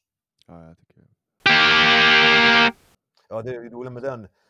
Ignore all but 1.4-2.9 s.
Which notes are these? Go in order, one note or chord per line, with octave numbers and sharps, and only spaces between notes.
A#3 G4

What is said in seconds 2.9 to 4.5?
Ja, det är roligt med den.